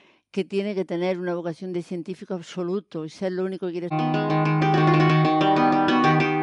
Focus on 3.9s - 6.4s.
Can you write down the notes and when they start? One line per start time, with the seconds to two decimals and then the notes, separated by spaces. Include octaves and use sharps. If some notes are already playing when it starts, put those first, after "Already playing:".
Already playing: D#3 D#4 F4
3.99 B3
4.14 G#3
4.30 D#3
4.45 D#3
4.61 G#3 G4
4.74 D#3 F#4
4.87 F4
4.94 D#3
5.00 F#4
5.09 D#3
5.25 D#3
5.41 G3
5.56 B3
5.72 G3
5.88 B3 F#4
6.04 D#3 G4
6.20 D#3 G4